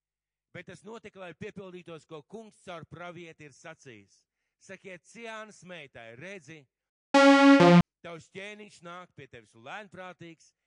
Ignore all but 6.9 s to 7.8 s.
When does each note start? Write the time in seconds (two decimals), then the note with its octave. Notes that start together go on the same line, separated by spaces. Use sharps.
7.14 C#4
7.60 F3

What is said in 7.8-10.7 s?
tavs ķēniņš nāk pie tevis lēnprātīgs,